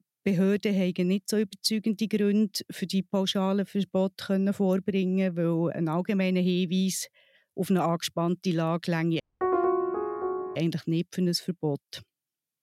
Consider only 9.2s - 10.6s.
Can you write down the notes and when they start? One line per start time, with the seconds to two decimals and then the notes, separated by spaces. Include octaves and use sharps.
9.41 F#4
9.52 F4
9.64 F#4
9.94 G#4
10.22 F#4